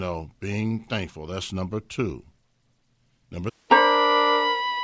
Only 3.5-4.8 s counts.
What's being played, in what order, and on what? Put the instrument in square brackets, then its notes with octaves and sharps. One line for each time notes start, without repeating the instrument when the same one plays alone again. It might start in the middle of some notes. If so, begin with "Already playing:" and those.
[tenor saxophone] D4 [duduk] A#4 [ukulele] C5 A#5 [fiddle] B5